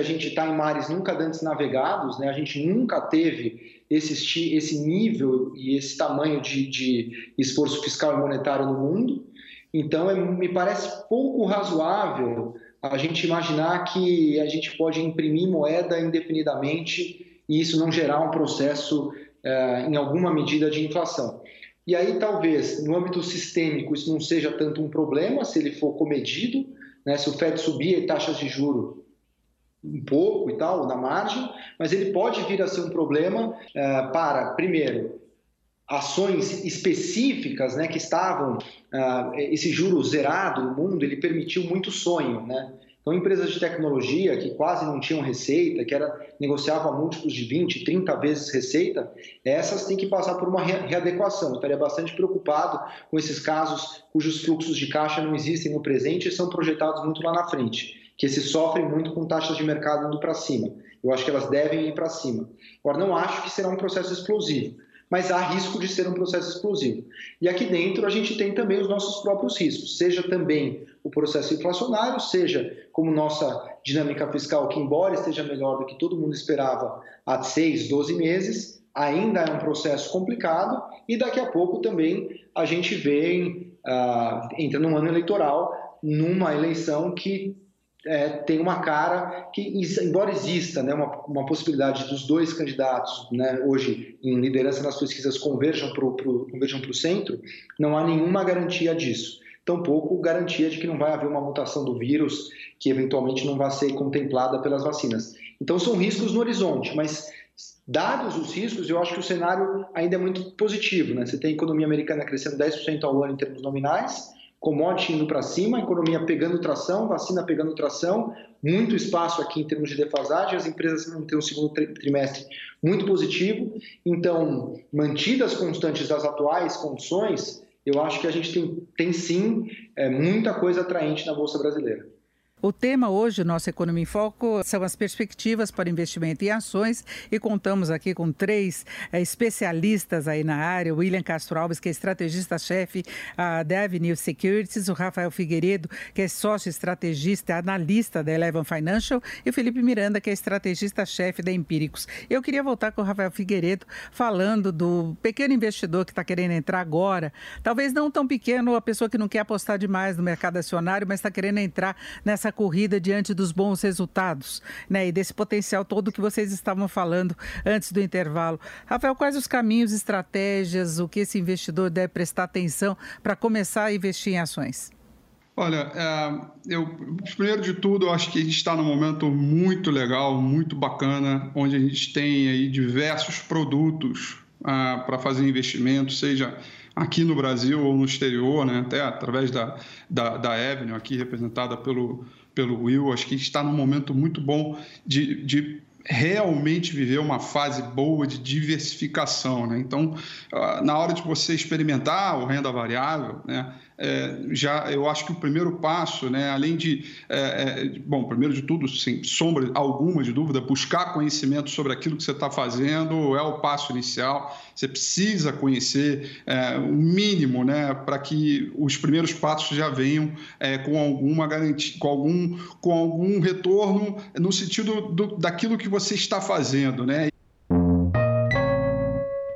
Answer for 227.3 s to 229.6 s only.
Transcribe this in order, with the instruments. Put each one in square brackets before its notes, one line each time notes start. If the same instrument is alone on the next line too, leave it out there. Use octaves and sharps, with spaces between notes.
[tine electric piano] F2
[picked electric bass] A#2 A#3 [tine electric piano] D#5
[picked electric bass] A1 C3 [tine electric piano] C#5 B6